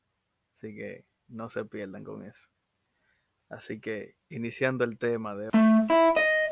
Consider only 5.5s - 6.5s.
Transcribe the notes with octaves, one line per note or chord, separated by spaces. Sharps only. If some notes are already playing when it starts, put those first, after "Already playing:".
A3
E4
D#5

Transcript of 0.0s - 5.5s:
Así que no se pierdan con eso. Así que iniciando el tema de